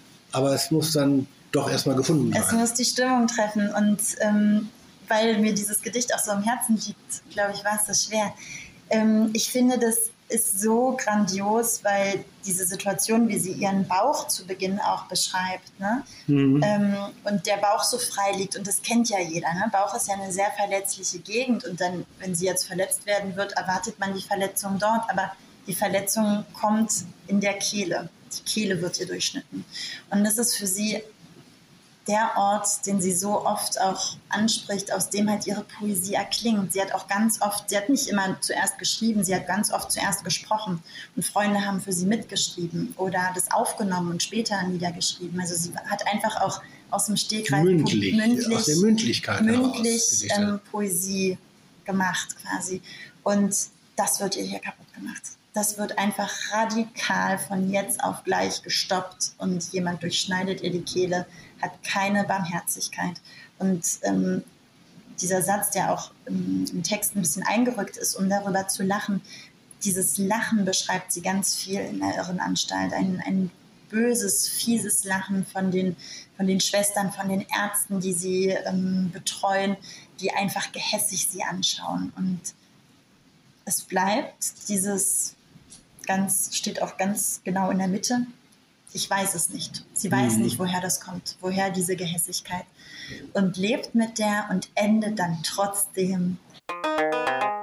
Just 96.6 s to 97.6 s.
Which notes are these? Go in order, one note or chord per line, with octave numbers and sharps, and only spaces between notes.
F3
D#4
D#3
B3
C3
G#3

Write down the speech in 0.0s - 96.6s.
aber es muss dann doch erstmal gefunden werden. Es muss die Stimmung treffen und ähm, weil mir dieses Gedicht auch so am Herzen liegt, glaube ich, war es das schwer. Ähm, ich finde, das ist so grandios, weil diese Situation, wie sie ihren Bauch zu Beginn auch beschreibt, ne? Mhm. Ähm, und der Bauch so frei liegt, und das kennt ja jeder. Ne? Bauch ist ja eine sehr verletzliche Gegend, und dann, wenn sie jetzt verletzt werden wird, erwartet man die Verletzung dort, aber die Verletzung kommt in der Kehle. Die Kehle wird ihr durchschnitten. Und das ist für sie der Ort, den sie so oft auch anspricht, aus dem halt ihre Poesie erklingt. Sie hat auch ganz oft, sie hat nicht immer zuerst geschrieben, sie hat ganz oft zuerst gesprochen und Freunde haben für sie mitgeschrieben oder das aufgenommen und später niedergeschrieben. Also sie hat einfach auch aus dem Stegreif mündlich, mündlich, aus der Mündlichkeit mündlich ähm, Poesie gemacht quasi. Und das wird ihr hier kaputt gemacht das wird einfach radikal von jetzt auf gleich gestoppt und jemand durchschneidet ihr die Kehle, hat keine Barmherzigkeit. Und ähm, dieser Satz, der auch im, im, Text ein bisschen eingerückt ist, um darüber zu lachen, dieses Lachen beschreibt sie ganz viel in der Irrenanstalt. Ein, ein böses, fieses Lachen von den, von den Schwestern, von den Ärzten, die sie ähm, betreuen, die einfach gehässig sie anschauen. Und es bleibt dieses ganz, steht auch ganz genau in der Mitte. Ich weiß es nicht. Sie weiß mhm. nicht, woher das kommt, woher diese Gehässigkeit. Und lebt mit der und endet dann trotzdem